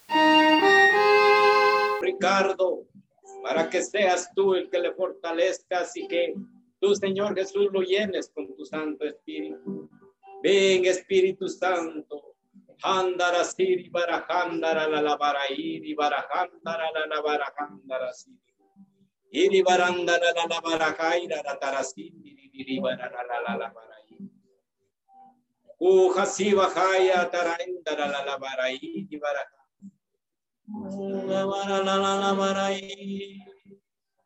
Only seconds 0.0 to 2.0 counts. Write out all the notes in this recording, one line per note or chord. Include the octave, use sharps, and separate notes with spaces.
D#4 A#5
G4 A#6
G#4 C5